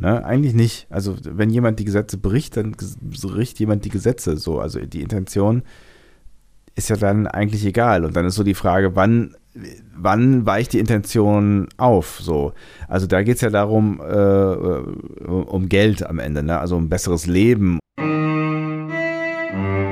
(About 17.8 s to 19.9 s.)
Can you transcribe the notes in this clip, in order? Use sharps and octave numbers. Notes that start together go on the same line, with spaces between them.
D#3
E4
G2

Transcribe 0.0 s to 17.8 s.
ne? Eigentlich nicht. Also wenn jemand die Gesetze bricht, dann bricht jemand die Gesetze so. Also die Intention ist ja dann eigentlich egal. Und dann ist so die Frage, wann, wann weicht die Intention auf? So. Also da geht es ja darum, äh, um Geld am Ende, ne? Also um besseres Leben